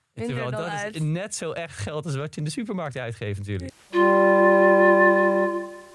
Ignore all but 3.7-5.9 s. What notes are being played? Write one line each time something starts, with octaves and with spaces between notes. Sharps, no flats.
G3 F4